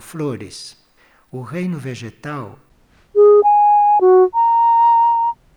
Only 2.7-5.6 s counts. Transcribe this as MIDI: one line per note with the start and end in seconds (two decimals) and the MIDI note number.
3.16 3.40 68
3.44 3.99 80
4.01 4.24 66
4.34 5.30 82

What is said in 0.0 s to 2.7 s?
flores, o reino vegetal,